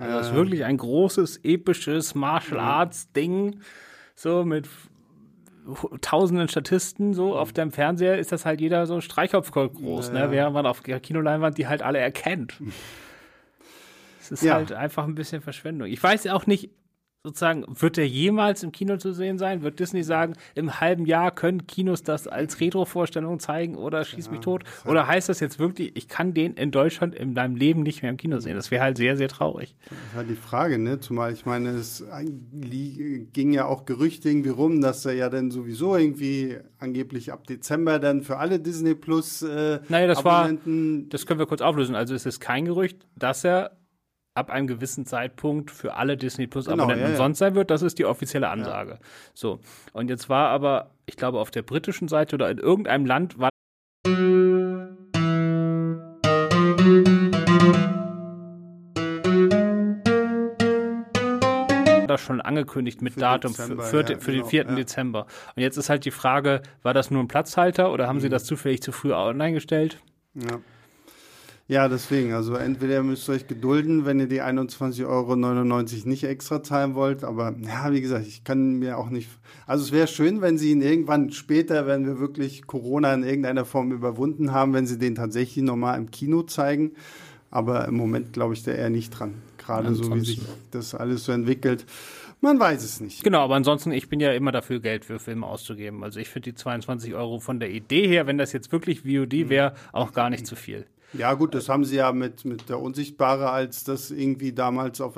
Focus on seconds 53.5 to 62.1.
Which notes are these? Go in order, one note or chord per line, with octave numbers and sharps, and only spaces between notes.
F#3
E3
D#3
F3
F#3
F#3
E3
F3
F3
E3
E3
F#3
G#3
A#3
A#3
B3
C4
C#4
D#4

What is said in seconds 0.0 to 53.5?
Also das ist wirklich ein großes, episches Martial Arts Ding, so mit tausenden Statisten so auf dem Fernseher ist das halt jeder so Streichhopf groß, ja, ne? während man auf der Kinoleinwand die halt alle erkennt. Es ist ja. halt einfach ein bisschen Verschwendung. Ich weiß ja auch nicht, sozusagen, wird er jemals im Kino zu sehen sein? Wird Disney sagen, im halben Jahr können Kinos das als Retro-Vorstellung zeigen oder schieß ja, mich tot? Oder heißt das jetzt wirklich, ich kann den in Deutschland in meinem Leben nicht mehr im Kino sehen? Das wäre halt sehr, sehr traurig. Das ist halt die Frage, ne? Zumal ich meine, es ging ja auch Gerüchte irgendwie rum, dass er ja dann sowieso irgendwie angeblich ab Dezember dann für alle Disney Plus äh, Naja, das Abonnenten war, das können wir kurz auflösen. Also es ist kein Gerücht, dass er ab einem gewissen Zeitpunkt für alle Disney Plus genau, Abonnenten genau, ja, umsonst sein wird. Das ist die offizielle Ansage. Ja. So. Und jetzt war aber, ich glaube, auf der britischen Seite oder in irgendeinem Land war